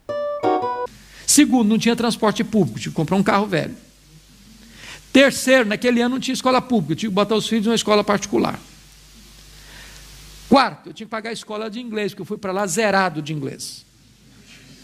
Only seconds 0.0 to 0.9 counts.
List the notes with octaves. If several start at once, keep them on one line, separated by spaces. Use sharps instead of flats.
D5
C#4 D#4 F#4 G4 A#4 C#5
B4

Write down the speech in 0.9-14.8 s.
Segundo, não tinha transporte público, tive que comprar um carro velho. Terceiro, naquele ano não tinha escola pública, tive que botar os filhos numa escola particular. Quarto, eu tinha que pagar a escola de inglês, porque eu fui para lá zerado de inglês.